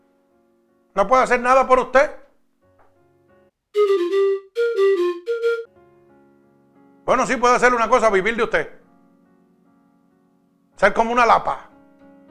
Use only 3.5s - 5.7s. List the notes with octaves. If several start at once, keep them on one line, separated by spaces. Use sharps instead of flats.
G#4
G4
F4
G4
A#4
G4
F4
A#4
A#4